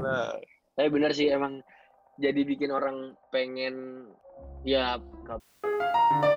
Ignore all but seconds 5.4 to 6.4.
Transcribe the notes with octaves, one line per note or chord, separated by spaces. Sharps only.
G#4
F5
A#5
D3
D5